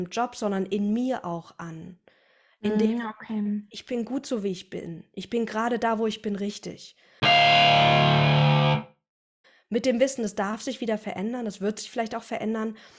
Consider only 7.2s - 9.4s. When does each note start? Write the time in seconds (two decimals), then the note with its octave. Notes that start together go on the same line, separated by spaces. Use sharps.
7.23 D2 F5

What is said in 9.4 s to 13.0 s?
Mit dem Wissen, es darf sich wieder verändern, es wird sich vielleicht auch verändern,